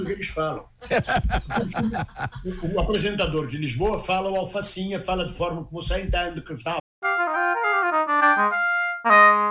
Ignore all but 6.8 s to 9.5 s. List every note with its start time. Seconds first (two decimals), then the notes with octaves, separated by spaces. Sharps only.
7.03 G4 F5
7.18 F4
7.27 D#4
7.33 F4 G5
7.55 A#4
7.62 G#4 F5
7.73 G4
7.83 F4
7.92 D#4
8.08 D4
8.21 D4 G5
8.37 G#3
8.51 F5
9.05 A#3
9.10 G#3 D#5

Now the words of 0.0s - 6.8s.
do que eles falam. o, apresentador de Lisboa fala o alfacinha, fala de forma que você entende que estava